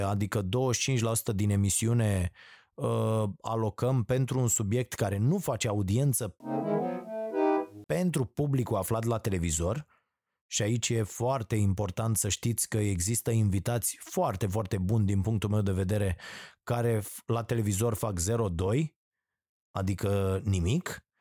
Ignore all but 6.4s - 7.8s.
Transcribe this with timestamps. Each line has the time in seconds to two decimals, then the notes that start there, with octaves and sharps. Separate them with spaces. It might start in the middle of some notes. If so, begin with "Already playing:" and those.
6.41 C#3 A3 A#3 C4 D#4
6.60 D#3 E3 G#3 E4
6.76 F3 F#3 B3
7.02 A3
7.32 D#4 E4 G4 B4
7.67 G#2